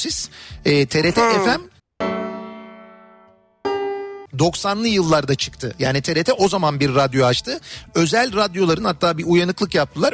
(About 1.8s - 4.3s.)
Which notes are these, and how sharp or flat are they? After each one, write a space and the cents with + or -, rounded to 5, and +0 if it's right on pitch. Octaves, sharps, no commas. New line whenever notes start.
F#3 +45 A3 +0
G4 +30 A#5 +10